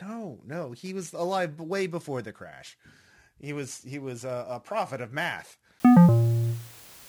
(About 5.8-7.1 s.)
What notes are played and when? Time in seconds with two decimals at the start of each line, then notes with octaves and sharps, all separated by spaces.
5.85 B3
5.97 F3
6.09 A#2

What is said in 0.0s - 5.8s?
no, no, he was alive way before the crash. He was he was a, a prophet of math,